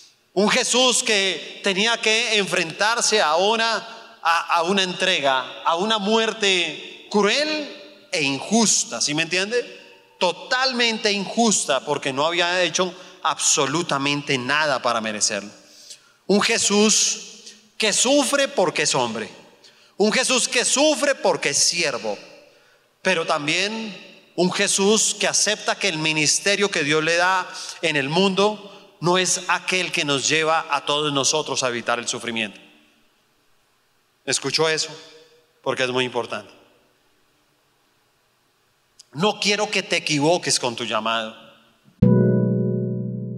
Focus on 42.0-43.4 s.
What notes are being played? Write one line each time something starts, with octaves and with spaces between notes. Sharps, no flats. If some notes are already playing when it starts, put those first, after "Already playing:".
B2 D#3 F#3 G#3 A3 B4